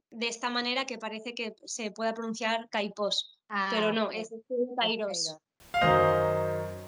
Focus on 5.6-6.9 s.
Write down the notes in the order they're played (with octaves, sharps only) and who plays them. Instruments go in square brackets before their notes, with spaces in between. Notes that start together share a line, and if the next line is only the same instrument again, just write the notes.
[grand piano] F5
F#2 D#3 F#3 C5 D#5